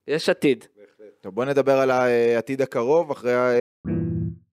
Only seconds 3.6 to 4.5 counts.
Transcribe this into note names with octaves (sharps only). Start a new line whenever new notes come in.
E2 G2 A#2 E3